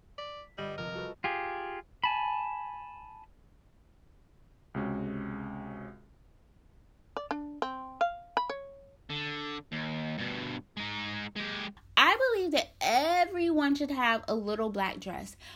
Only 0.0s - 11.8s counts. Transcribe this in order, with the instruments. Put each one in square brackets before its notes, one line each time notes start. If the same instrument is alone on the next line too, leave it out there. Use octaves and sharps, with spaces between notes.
[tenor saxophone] D5 [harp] B6
[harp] G1 D#5 [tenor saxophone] G3
[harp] F1 [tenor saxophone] A#4
[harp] F#4 A4 B4
[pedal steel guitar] F4 G4 G#4
G#5 A5 B5
[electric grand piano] C#2 C3 G#3 C#4 F#4
[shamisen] D5
D4
C4
F5
B5
C#5
[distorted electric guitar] D3
D#2
G2 B2
G#3 D#4
G#3 G4